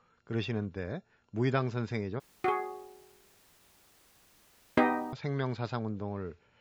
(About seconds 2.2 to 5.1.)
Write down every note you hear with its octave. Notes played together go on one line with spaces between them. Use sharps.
F#4 G#4
B3 D#4 G4 D#5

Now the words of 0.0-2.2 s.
그러시는데 무의당 선생이죠.